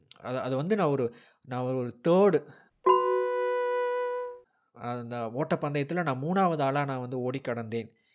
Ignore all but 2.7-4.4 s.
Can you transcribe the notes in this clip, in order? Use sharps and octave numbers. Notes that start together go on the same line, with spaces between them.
F#4 B4 B5